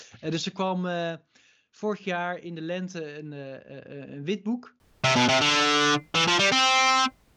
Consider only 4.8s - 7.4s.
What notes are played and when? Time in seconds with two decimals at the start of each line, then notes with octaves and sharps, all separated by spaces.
5.04 C3
5.16 B2
5.29 C3
5.41 D3
6.15 E3
6.27 F3
6.39 G3
6.52 C4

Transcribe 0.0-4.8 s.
Dus er kwam vorig jaar in de lente een, uh, een witboek.